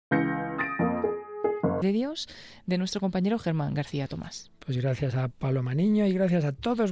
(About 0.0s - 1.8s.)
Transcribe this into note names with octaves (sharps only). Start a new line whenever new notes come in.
C#2 E3 G6 A#6 C#7
D#6 A6 A#6 D7
F2 A#3
G#4
G#4
F#1